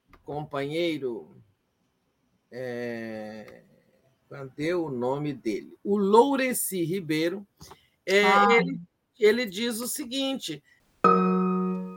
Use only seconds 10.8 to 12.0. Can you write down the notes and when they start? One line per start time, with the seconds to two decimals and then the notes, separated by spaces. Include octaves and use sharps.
11.04 F#3 A#4 D#6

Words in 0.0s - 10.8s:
companheiro. É, cadê o nome dele? O Loureci Ribeiro. É, ah. ele, ele diz o seguinte: